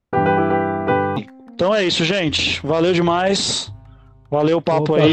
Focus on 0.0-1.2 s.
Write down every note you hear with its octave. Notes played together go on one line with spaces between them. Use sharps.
G2 E3 G4 B4
G4 B4
E4 G4
G4 B4
G2 D3 G4 B4